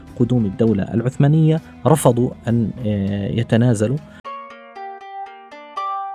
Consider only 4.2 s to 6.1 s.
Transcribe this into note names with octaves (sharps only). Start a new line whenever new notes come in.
A#3 C#5 C#6
A#3
G4
G4
A#3
D4
G4 D5 D6